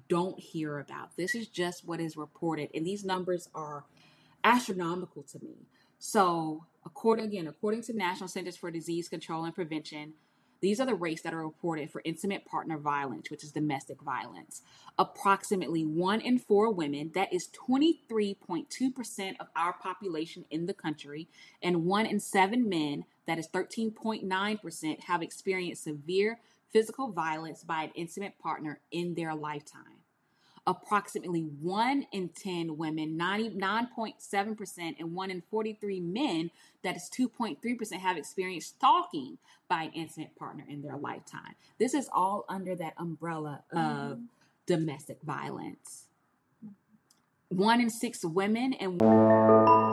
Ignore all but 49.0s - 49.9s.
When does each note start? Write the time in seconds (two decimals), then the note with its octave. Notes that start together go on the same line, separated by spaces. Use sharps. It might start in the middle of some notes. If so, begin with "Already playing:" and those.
Already playing: A2
49.12 E5
49.30 E5
49.49 A4
49.67 B5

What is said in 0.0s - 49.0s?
don't hear about. This is just what is reported, and these numbers are astronomical to me. So, according again, according to National Centers for Disease Control and Prevention, these are the rates that are reported for intimate partner violence, which is domestic violence. Approximately one in four women, that is 23.2% of our population in the country, and one in seven men, that is 13.9%, have experienced severe physical violence by an intimate partner in their lifetime approximately 1 in 10 women, 99.7%, and 1 in 43 men, that is 2.3%, have experienced stalking by an intimate partner in their lifetime. This is all under that umbrella of mm-hmm. domestic violence. One in six women and